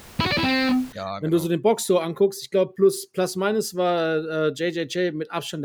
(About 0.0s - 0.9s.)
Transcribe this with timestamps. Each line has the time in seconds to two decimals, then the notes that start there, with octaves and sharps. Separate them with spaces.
0.20 E4
0.26 F#4
0.32 D5
0.38 E4
0.44 C4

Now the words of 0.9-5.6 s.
Ja, Wenn du genau. so den Box so anguckst, ich glaube, plus, plus minus war äh, JJJ mit Abstand